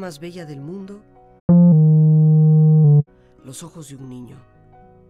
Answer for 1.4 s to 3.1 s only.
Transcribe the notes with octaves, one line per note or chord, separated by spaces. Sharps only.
F3
D#3
D3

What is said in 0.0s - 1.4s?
más bella del mundo,